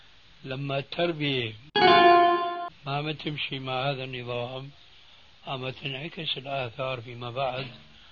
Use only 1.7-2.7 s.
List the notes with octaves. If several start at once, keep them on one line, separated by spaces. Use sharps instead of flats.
G#4
F#4
F4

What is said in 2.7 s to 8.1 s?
ما عم تمشي مع هذا النظام عم تنعكس الآثار فيما بعد.